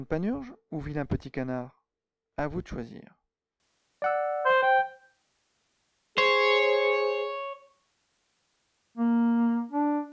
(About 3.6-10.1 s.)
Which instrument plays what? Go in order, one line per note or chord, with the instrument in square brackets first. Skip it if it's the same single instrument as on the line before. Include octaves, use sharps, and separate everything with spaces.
[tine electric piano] D5 F#5 E6
[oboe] C5
[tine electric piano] C5 [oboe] G5
[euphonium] G#4 [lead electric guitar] C5 [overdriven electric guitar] C#5
[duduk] A#3
D4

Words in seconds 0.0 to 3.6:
de panurge ou vilain petit canard? À vous de choisir.